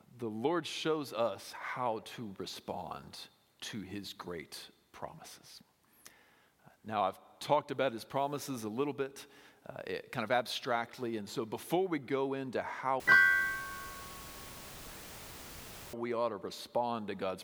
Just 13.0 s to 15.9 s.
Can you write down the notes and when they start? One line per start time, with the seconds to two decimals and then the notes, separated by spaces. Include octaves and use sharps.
13.07 C#6 F#6 G6 B6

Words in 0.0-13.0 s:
the Lord shows us how to respond to his great promises. Now, I've talked about his promises a little bit uh, kind of abstractly. And so, before we go into how